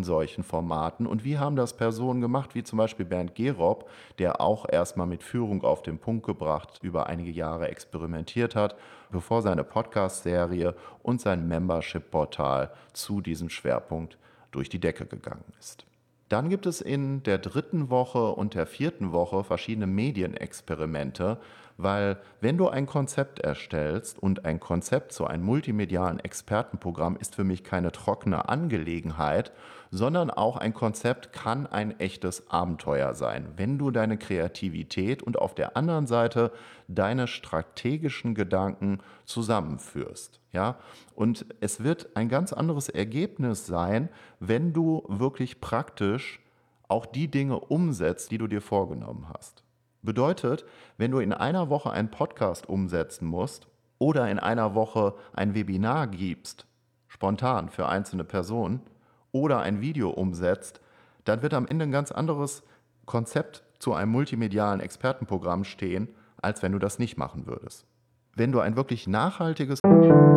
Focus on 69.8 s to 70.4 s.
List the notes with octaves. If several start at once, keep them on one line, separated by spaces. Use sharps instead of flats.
G3
E3
D3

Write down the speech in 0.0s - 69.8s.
solchen Formaten und wie haben das Personen gemacht, wie zum Beispiel Bernd Gerob, der auch erstmal mit Führung auf den Punkt gebracht über einige Jahre experimentiert hat, bevor seine Podcast-Serie und sein Membership-Portal zu diesem Schwerpunkt durch die Decke gegangen ist. Dann gibt es in der dritten Woche und der vierten Woche verschiedene Medienexperimente, weil wenn du ein Konzept erstellst und ein Konzept zu einem multimedialen Expertenprogramm ist für mich keine trockene Angelegenheit, sondern auch ein Konzept kann ein echtes Abenteuer sein, wenn du deine Kreativität und auf der anderen Seite deine strategischen Gedanken zusammenführst. Ja, und es wird ein ganz anderes Ergebnis sein, wenn du wirklich praktisch auch die Dinge umsetzt, die du dir vorgenommen hast. Bedeutet, wenn du in einer Woche einen Podcast umsetzen musst oder in einer Woche ein Webinar gibst, spontan für einzelne Personen, oder ein Video umsetzt, dann wird am Ende ein ganz anderes Konzept zu einem multimedialen Expertenprogramm stehen, als wenn du das nicht machen würdest. Wenn du ein wirklich nachhaltiges